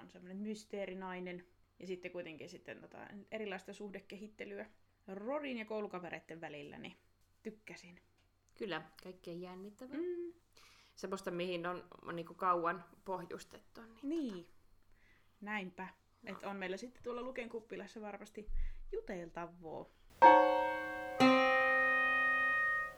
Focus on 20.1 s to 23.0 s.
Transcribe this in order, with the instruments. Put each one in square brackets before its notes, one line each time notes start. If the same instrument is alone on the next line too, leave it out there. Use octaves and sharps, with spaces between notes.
[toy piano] D#4 A#5 [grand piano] C5 C#5 F#5
[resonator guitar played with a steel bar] C4 [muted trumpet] D#5